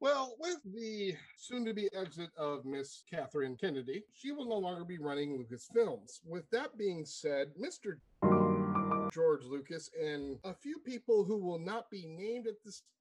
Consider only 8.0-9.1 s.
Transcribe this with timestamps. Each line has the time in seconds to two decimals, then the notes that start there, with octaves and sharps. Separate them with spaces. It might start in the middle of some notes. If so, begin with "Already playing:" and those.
8.22 G2 D#3 F#3 A#3 C6
8.32 D6
8.40 C6
8.75 D6
8.91 D6